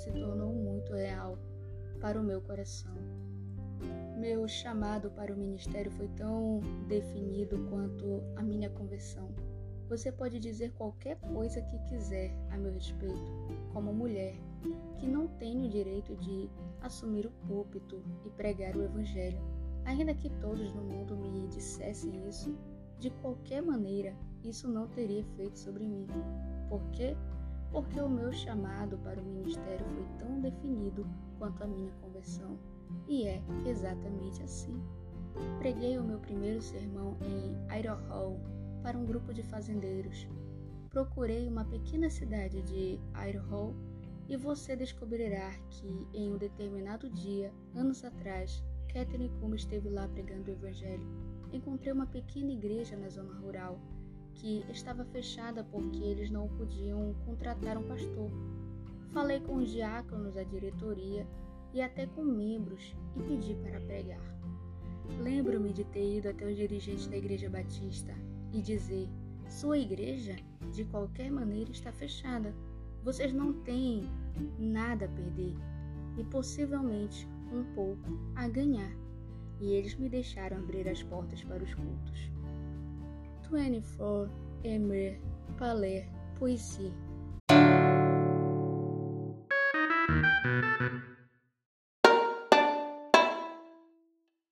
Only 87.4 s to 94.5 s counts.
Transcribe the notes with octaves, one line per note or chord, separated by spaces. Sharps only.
A2 D3 F#3 F4
C#5
D#4
E4
D#2
G5
B2
A4
B2
A#4
D4
E4